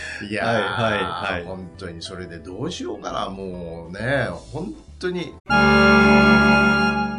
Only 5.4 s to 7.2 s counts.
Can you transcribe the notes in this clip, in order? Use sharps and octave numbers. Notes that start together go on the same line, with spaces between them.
D2 G3 G#5 F6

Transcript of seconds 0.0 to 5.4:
いやー、はいはいはい本当にそれでどうしようかな、もうね、本当に。